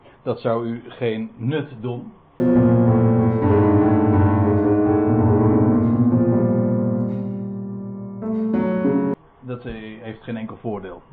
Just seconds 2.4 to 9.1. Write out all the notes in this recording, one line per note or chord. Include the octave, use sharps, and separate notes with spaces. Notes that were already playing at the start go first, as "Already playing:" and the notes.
Already playing: B2 F3 F#3
A#2
A2
A2
G2
G#2
A2
G2
G#2
G#2
A2
A#2
G2
G#2
A2
C3
B2
A#2
B2
F3
G3
A3
F#3
C#3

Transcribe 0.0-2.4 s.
dat zou u geen nut doen.